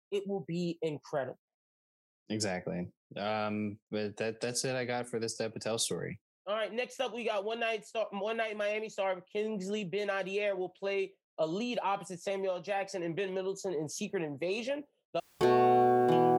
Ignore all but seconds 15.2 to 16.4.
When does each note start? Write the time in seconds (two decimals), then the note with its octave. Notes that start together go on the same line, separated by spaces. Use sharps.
15.41 B2 A3 F#4
16.08 E3 B3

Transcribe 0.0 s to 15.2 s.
it will be incredible. Exactly. Um, but that that's it I got for this Dev Patel story. All right, next up we got one night star, one night Miami star Kingsley Ben Adir will play a lead opposite Samuel Jackson and Ben Mendelsohn in Secret Invasion, the